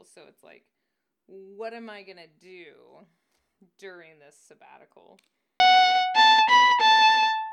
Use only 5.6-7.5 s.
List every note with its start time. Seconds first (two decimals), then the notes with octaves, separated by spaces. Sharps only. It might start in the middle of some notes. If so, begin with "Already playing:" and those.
Already playing: F#5
6.16 A5
6.49 B5
6.81 A5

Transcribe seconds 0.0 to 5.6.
So it's like, what am I going to do during this sabbatical?